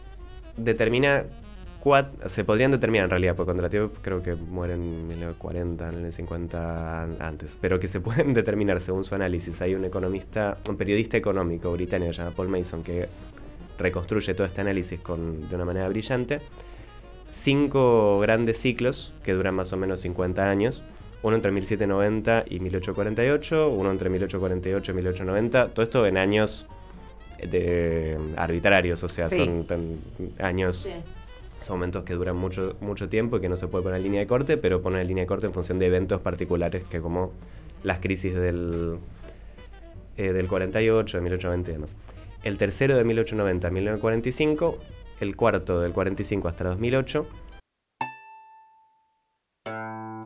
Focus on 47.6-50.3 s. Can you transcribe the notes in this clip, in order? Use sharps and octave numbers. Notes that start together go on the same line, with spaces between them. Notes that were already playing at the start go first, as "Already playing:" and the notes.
A5
A2